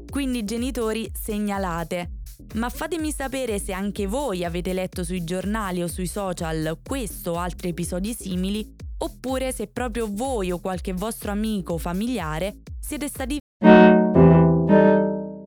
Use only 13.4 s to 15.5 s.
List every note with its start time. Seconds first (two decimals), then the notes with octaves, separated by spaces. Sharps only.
13.62 F#3 A3 D#4 F#4
14.15 E2 C3 E3
14.68 G3 D#4 A4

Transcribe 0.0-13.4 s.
Quindi genitori segnalate. Ma fatemi sapere se anche voi avete letto sui giornali o sui social questo o altri episodi simili, oppure se proprio voi o qualche vostro amico o familiare siete stati